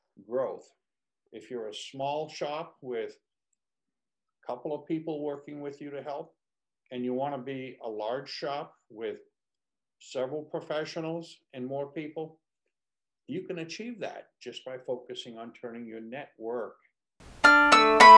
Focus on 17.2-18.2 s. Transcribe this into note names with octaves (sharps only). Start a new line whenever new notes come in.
D4 F6
A3 E6
A3 B5